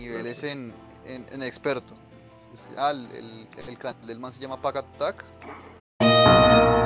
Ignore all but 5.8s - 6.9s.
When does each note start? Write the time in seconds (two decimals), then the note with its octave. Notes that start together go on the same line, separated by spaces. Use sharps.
6.00 A#2 D#5
6.26 B1
6.50 A#3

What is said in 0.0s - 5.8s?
niveles en, en, en experto. Ah, el, el, el canal del man se llama Pack Attack